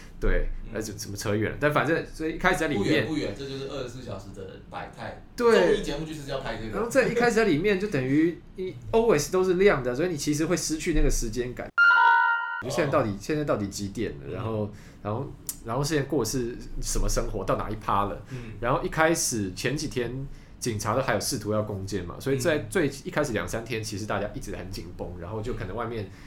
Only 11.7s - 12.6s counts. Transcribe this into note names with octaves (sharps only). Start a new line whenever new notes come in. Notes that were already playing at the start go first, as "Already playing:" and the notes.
F6
F#6
B5
A#5